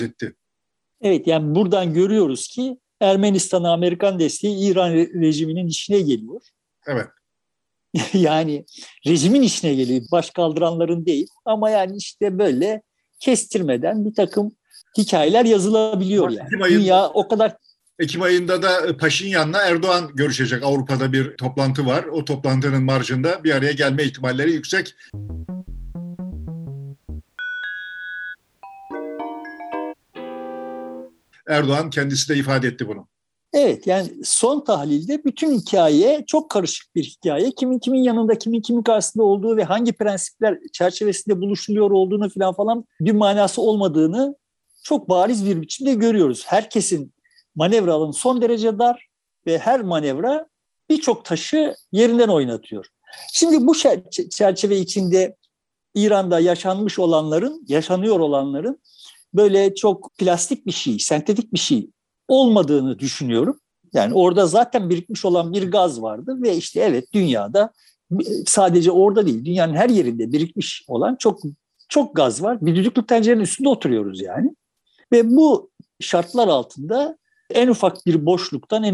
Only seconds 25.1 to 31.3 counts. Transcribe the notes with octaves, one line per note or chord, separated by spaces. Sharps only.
G#2
E2
F#3
F1
F3
F#3
D#2
E3
C#3
D#2
F#6
G#6
G5
D4 F4 A#4 D#5
D#4 F5 A#5
G#6
F5
D#4 B4 D#5 F5 A#5 E7
B3 E4 G4 G#4 C5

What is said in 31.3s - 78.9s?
Erdoğan kendisi de ifade etti bunu. Evet yani son tahlilde bütün hikaye çok karışık bir hikaye. Kimin kimin yanında, kimin kimin karşısında olduğu ve hangi prensipler çerçevesinde buluşuluyor olduğunu falan falan bir manası olmadığını çok bariz bir biçimde görüyoruz. Herkesin manevra alanı son derece dar ve her manevra birçok taşı yerinden oynatıyor. Şimdi bu çerçeve içinde İran'da yaşanmış olanların, yaşanıyor olanların böyle çok plastik bir şey, sentetik bir şey olmadığını düşünüyorum. Yani orada zaten birikmiş olan bir gaz vardı ve işte evet dünyada sadece orada değil dünyanın her yerinde birikmiş olan çok çok gaz var. Bir düdüklü tencerenin üstünde oturuyoruz yani. Ve bu şartlar altında en ufak bir boşluktan, en